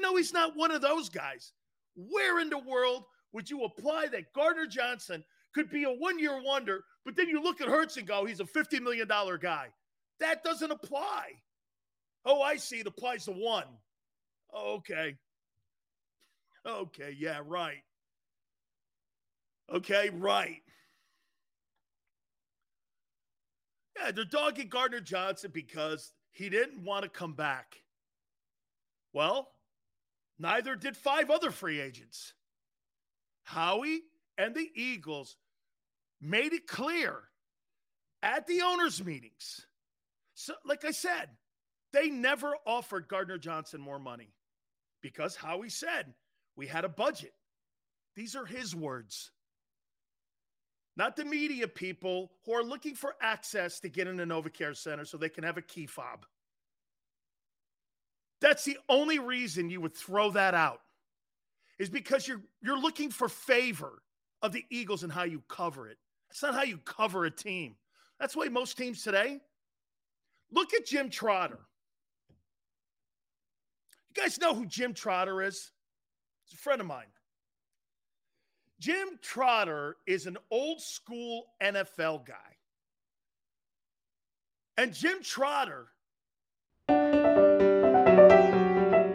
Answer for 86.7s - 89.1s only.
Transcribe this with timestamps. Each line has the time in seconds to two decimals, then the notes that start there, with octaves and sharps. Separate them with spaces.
86.89 D4 F#5
87.13 D4
87.24 E5
87.36 G3 D5
87.60 G3
87.83 C4 E5
87.94 F#5
88.06 F#3 E5
88.18 D5
88.30 G4 E5
88.53 F#3
88.77 G3
88.93 E5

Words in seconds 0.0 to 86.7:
know he's not one of those guys? Where in the world would you apply that Gardner Johnson could be a one year wonder, but then you look at Hurts and go, he's a $50 million guy? That doesn't apply. Oh, I see. It applies to one. Okay. Okay. Yeah, right. Okay, right. Yeah, they're dogging Gardner Johnson because he didn't want to come back. Well, Neither did five other free agents. Howie and the Eagles made it clear at the owners' meetings. So, like I said, they never offered Gardner Johnson more money because Howie said we had a budget. These are his words, not the media people who are looking for access to get in the NovaCare Center so they can have a key fob. That's the only reason you would throw that out is because you're you're looking for favor of the Eagles and how you cover it. That's not how you cover a team. That's why most teams today look at Jim Trotter. You guys know who Jim Trotter is? He's a friend of mine. Jim Trotter is an old school NFL guy. And Jim Trotter,